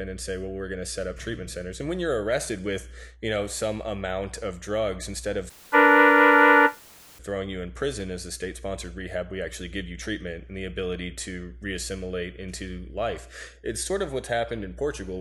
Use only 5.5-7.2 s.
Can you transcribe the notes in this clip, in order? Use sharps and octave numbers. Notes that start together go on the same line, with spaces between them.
D4 A#4 B4